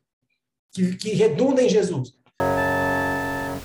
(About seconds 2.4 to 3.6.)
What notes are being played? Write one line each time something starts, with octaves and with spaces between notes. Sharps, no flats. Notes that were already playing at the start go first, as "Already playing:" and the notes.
Already playing: F#2 C#3 F#3
A5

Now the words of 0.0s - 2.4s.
que, que redunda em Jesus.